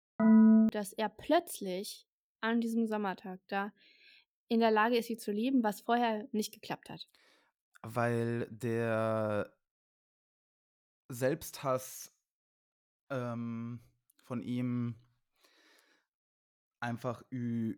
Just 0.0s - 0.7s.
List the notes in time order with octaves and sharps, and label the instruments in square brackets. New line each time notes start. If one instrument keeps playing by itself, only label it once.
[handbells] A3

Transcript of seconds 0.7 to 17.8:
dass er plötzlich an diesem Sommertag da in der Lage ist, sie zu lieben, was vorher nicht geklappt hat? Weil der Selbsthass ähm, von ihm einfach ü,